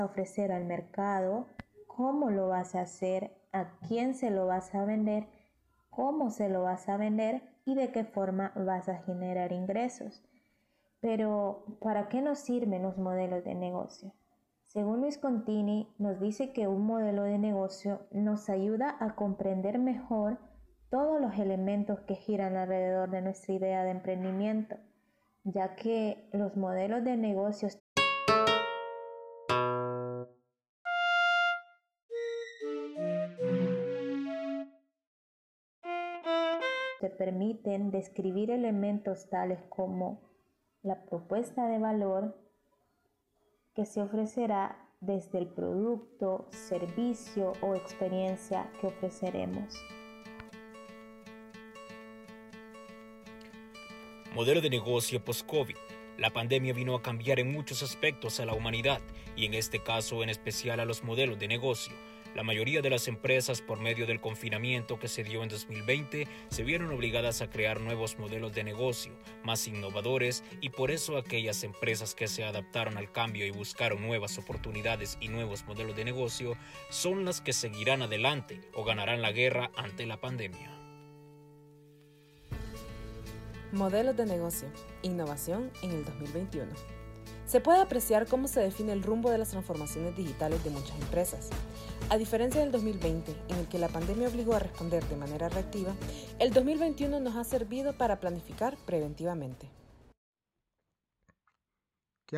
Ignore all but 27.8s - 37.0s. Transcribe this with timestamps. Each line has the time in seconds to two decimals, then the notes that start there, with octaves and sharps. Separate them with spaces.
27.97 C#5
28.28 A3
28.47 A#4
29.49 B2
30.88 F5
32.11 A#4 A#6 B6
32.61 D4 A4
32.96 F3 D#5
33.38 C3 F3 F#3 B4
33.83 C#4
34.27 E5
35.85 F4
36.24 E4
36.62 C5